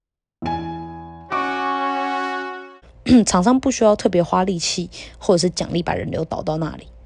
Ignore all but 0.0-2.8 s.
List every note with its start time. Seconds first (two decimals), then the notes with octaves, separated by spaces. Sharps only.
0.42 E2 G#5
1.32 C#4 F#4 C#6 D6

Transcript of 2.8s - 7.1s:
厂商不需要特别花力气或者是奖励把人流导到那里，